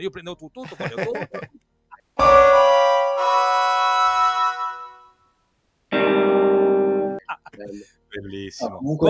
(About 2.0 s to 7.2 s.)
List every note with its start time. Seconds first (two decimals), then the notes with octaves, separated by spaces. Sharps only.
2.19 B3 D4 A#4 C#5 D6
2.52 F5 G5 B5
3.18 F#4 B4 E6
5.92 G#2 C3 D#3 G3